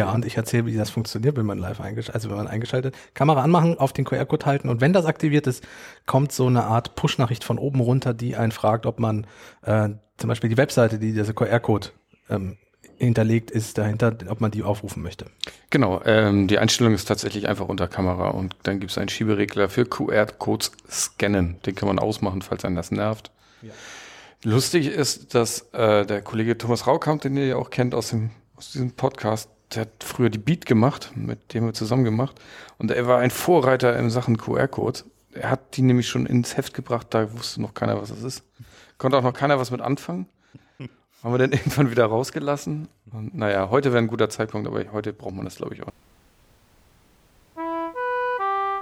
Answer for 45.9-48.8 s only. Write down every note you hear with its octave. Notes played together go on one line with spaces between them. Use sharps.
E4
B4
G4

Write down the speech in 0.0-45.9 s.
Ja, und ich erzähle, wie das funktioniert, wenn man live eingeschaltet, also wenn man eingeschaltet, Kamera anmachen, auf den QR-Code halten und wenn das aktiviert ist, kommt so eine Art Push-Nachricht von oben runter, die einen fragt, ob man äh, zum Beispiel die Webseite, die dieser QR-Code ähm, hinterlegt ist dahinter, ob man die aufrufen möchte. Genau, ähm, die Einstellung ist tatsächlich einfach unter Kamera und dann gibt es einen Schieberegler für QR-Codes scannen. Den kann man ausmachen, falls einen das nervt. Ja. Lustig ist, dass äh, der Kollege Thomas Raukamp, den ihr ja auch kennt aus, dem, aus diesem Podcast, der hat früher die Beat gemacht, mit dem wir zusammen gemacht. Und er war ein Vorreiter in Sachen QR-Code. Er hat die nämlich schon ins Heft gebracht, da wusste noch keiner, was das ist. Konnte auch noch keiner was mit anfangen. Haben wir dann irgendwann wieder rausgelassen. Und naja, heute wäre ein guter Zeitpunkt, aber heute braucht man das, glaube ich, auch